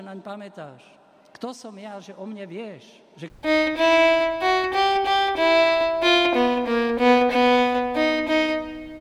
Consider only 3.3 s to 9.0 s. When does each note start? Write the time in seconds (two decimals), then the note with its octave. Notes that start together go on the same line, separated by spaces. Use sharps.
3.45 D#4
3.78 E4
4.42 F#4
4.74 G4
5.06 G4
5.38 E4
6.03 F4
6.35 B3
6.67 A#3
6.99 B3
7.31 B3
7.96 D#4
8.28 D#4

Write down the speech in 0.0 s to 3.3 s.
naň pamätáš? Kto som ja, že o mne vieš? Že